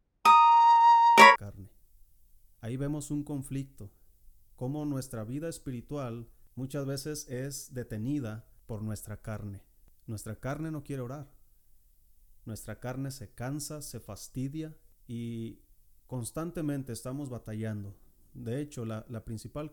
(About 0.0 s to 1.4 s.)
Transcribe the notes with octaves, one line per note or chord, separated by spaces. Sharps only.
A#5 D#6
A#4 C#5 B5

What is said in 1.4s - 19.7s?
carne. Ahí vemos un conflicto, como nuestra vida espiritual muchas veces es detenida por nuestra carne. Nuestra carne no quiere orar. Nuestra carne se cansa, se fastidia y constantemente estamos batallando de hecho, la, principal